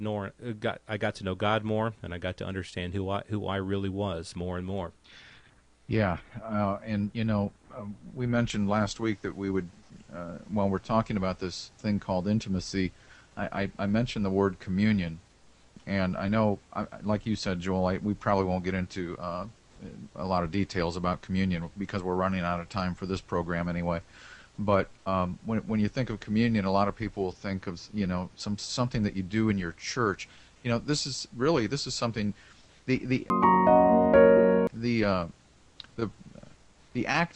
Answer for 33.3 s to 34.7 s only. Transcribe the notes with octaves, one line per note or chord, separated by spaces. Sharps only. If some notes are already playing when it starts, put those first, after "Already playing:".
Already playing: F#3 A#3 C#4 C6 D#6
F#3 A#5 C#6
C#4 D#5 F#5
A#3
F#3 A#4 C#5
F#3